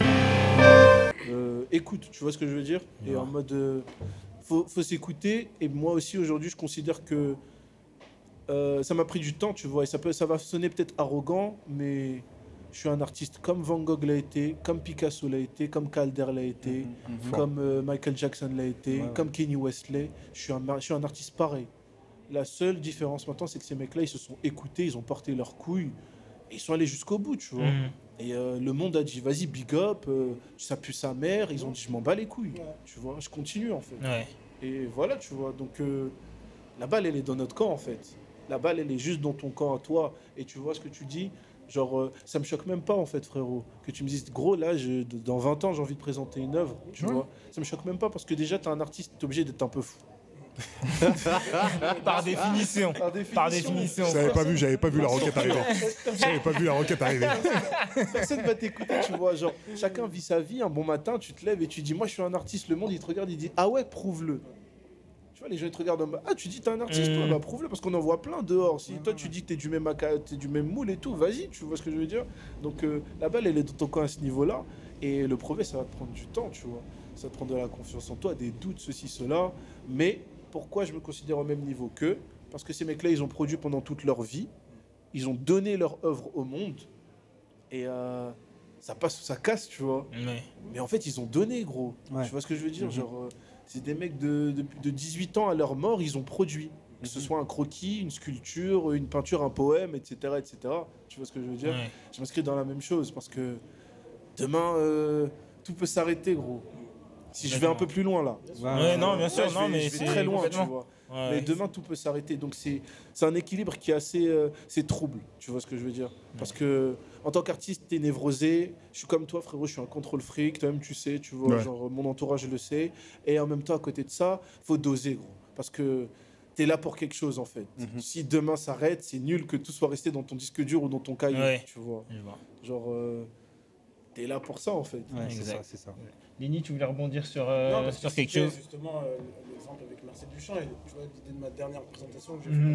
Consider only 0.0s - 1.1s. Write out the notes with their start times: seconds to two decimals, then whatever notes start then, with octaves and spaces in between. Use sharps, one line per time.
0.01 G2 C3 A3 C4
0.58 A#4 C5 D5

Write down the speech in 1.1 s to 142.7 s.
Euh, écoute, tu vois ce que je veux dire? Et en mode, euh, faut, faut s'écouter. Et moi aussi aujourd'hui, je considère que euh, ça m'a pris du temps, tu vois. Et ça peut, ça va sonner peut-être arrogant, mais je suis un artiste comme Van Gogh l'a été, comme Picasso l'a été, comme Calder l'a été, Mhm. comme euh, Michael Jackson l'a été, Ouais, ouais. comme Kanye Westley. Je suis un, mar- je suis un artiste pareil. La seule différence maintenant, c'est que ces mecs-là, ils se sont écoutés, ils ont porté leurs couilles. Et ils sont allés jusqu'au bout, tu vois. Mhm. Et euh, le monde a dit, vas-y, big up, euh, ça pue sa mère. Ils ont dit, je m'en bats les couilles. Tu vois, je continue en fait. Ouais. Et voilà, tu vois. Donc euh, la balle, elle est dans notre camp en fait. La balle, elle est juste dans ton camp à toi. Et tu vois ce que tu dis? Genre, euh, ça me choque même pas en fait, frérot. Que tu me dises, gros, là, je- dans 20 ans, j'ai envie de présenter une œuvre. Tu Ouais. vois Ça me choque même pas parce que déjà, t'es un artiste, t'es obligé d'être un peu fou. Par définition. Par définition. Par définition. J'avais pas vu, j'avais pas vu la roquette arriver. J'avais pas vu la roquette arriver. Personne va t'écouter, tu vois. Genre, chacun vit sa vie. Un bon matin, tu te lèves et tu dis, moi, je suis un artiste. Le monde, il te regarde, il dit, ah ouais, prouve-le. Tu vois, les gens, ils te regardent en mode, ah, tu dis, t'es un artiste, Mm. toi, bah prouve-le, parce qu'on en voit plein dehors. Si toi, tu dis que t'es du même, t'es du même moule et tout, vas-y, tu vois ce que je veux dire. Donc, euh, la balle, elle est dans ton camp à ce niveau-là. Et le progrès, ça va te prendre du temps, tu vois. Ça va te prendre de la confiance en toi, des doutes, ceci, cela. Mais pourquoi je me considère au même niveau qu'eux? Parce que ces mecs-là, ils ont produit pendant toute leur vie. Ils ont donné leur œuvre au monde. Et euh, ça passe ou ça casse, tu vois. Ouais. Mais en fait, ils ont donné, gros. Ouais. Tu vois ce que je veux dire? Mhm. Genre, euh, c'est des mecs de, de, de 18 ans à leur mort, ils ont produit. Que ce Mhm. soit un croquis, une sculpture, une peinture, un poème, etc. etc. Tu vois ce que je veux dire Ouais. Je m'inscris dans la même chose parce que demain, euh, tout peut s'arrêter, gros. Si je vais un peu plus loin là. Ouais, non, bien sûr, non, vais- mais c'est très loin, tu vois. Mais demain, tout peut s'arrêter. Donc, c'est c'est un équilibre qui est assez euh, c'est trouble. Tu vois ce que je veux dire Parce que, en tant qu'artiste, t'es névrosé. Je suis comme toi, frérot, je suis un contrôle fric. Toi-même, tu sais, tu vois. Ouais. Genre, mon entourage le sait. Et en même temps, à côté de ça, faut doser, gros. Parce que t'es là pour quelque chose, en fait. Mhm. Si demain s'arrête, c'est nul que tout soit resté dans ton disque dur ou dans ton cahier. Ouais. Tu vois Je vois. Genre, euh, t'es là pour ça, en fait. Ouais, c'est Exact. ça, c'est ça. Léni, tu voulais rebondir sur, euh, Non, parce que sur quelque c'était chose? Justement, euh, l'exemple avec Marcel Duchamp, et tu vois, l'idée de ma dernière présentation que j'ai Mhm.